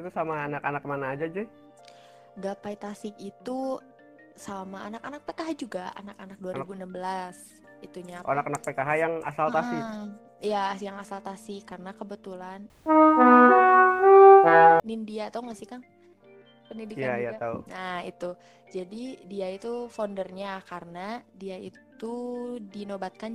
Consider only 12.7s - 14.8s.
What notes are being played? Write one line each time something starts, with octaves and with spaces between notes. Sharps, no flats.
D#4
B3
F#4
G4
E3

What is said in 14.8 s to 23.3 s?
Nindya tau gak sih Kang? Pendidikan iya juga. iya tahu Nah, itu. Jadi dia itu foundernya karena dia itu dinobatkan